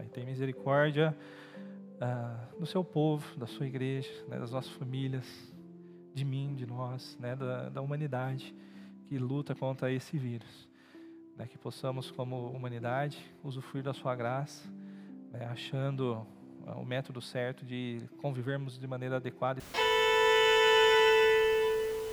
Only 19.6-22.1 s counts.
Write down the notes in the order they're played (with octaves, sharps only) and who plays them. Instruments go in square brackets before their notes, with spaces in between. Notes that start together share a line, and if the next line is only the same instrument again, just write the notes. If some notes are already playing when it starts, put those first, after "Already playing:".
[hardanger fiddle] A4 B4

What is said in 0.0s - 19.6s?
tem misericórdia ah, do seu povo, da sua igreja, né, das nossas famílias, de mim, de nós, né, da, da humanidade que luta contra esse vírus. Né, que possamos, como humanidade, usufruir da sua graça, né, achando ah, o método certo de convivermos de maneira adequada